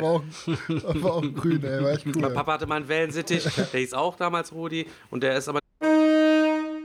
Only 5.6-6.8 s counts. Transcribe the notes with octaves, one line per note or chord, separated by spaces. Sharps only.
D#4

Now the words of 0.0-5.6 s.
war, auch, war auch grün, ey. War echt cool. Mein Papa hatte mal einen Wellensittich, der hieß auch damals Rudi und der ist aber